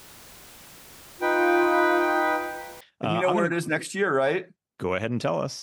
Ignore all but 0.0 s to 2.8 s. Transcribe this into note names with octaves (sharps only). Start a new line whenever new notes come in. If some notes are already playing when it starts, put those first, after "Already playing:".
D#4 F4 B4 G5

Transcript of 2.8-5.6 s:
Uh, you know I'm where gonna, it is next year, right? Go ahead and tell us.